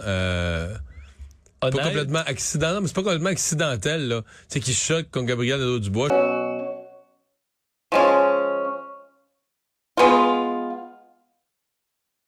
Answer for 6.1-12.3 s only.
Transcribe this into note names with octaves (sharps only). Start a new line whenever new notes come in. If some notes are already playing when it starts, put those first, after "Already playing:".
Already playing: B2 F#3 C#4 F#4
F3 G#3 C#4
G#3 B3 F4